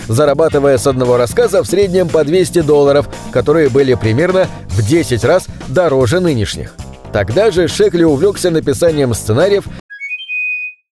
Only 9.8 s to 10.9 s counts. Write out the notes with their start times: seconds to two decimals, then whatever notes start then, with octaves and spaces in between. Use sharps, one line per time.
9.90 G#6
10.00 C#7
10.09 D#7
10.19 G7
10.28 D#7